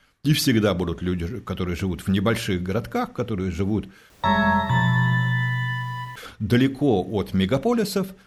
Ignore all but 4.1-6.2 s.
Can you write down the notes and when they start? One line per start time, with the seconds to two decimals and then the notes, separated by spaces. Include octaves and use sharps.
4.24 F1 G3 G#3 C#5 E5 A5 A#5
4.70 B2 F3 B5 A6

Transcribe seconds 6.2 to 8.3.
далеко от мегаполисов,